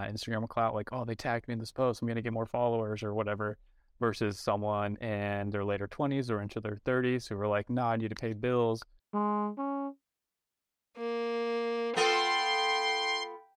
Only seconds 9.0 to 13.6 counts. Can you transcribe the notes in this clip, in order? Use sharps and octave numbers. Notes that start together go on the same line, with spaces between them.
G#3
C#4
A#3
B3 F4 A4 G5 C6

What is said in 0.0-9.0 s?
that Instagram clout, like, oh, they tagged me in this post, I'm gonna get more followers or whatever, versus someone in their later twenties or into their thirties who are like, nah, I need to pay bills.